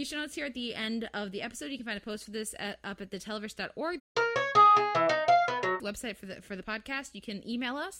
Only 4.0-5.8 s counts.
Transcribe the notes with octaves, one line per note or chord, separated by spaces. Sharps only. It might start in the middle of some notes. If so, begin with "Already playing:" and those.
A#4
C#5
G#4
G#4
E3
D#4
F5
B3
F#3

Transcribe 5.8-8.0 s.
the website for the for the podcast you can email us